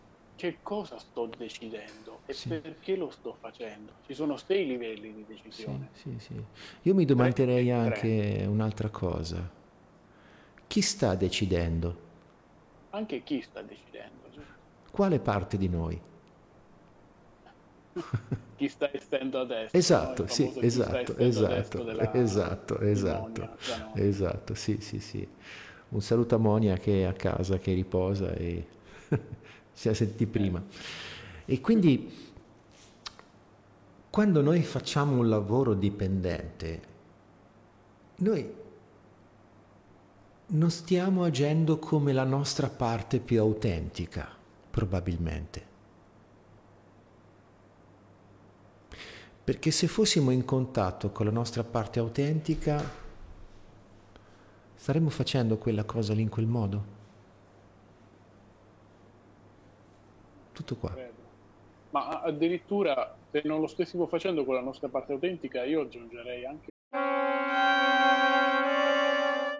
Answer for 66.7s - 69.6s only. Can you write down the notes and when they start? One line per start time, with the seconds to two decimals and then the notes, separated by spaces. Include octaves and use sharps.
66.94 C4 C#4
67.52 G5
68.67 D5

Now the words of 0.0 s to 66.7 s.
che cosa sto decidendo e Sì. perché lo sto facendo? Ci sono sei livelli di decisione. sì, sì. Io mi domanderei Tre anche un'altra cosa. Chi sta decidendo? Anche chi sta decidendo? Quale parte di noi? chi sta estendo a destra? Esatto, no? Sì, esatto, esatto, della- esatto, esatto, Monia, esatto, sì, sì, sì. Un saluto a Monia che è a casa, che riposa e si è sentiti prima. E quindi quando noi facciamo un lavoro dipendente, noi non stiamo agendo come la nostra parte più autentica, probabilmente. Perché se fossimo in contatto con la nostra parte autentica, staremmo facendo quella cosa lì in quel modo. Tutto qua. Ma addirittura se non lo stessimo facendo con la nostra parte autentica, io aggiungerei anche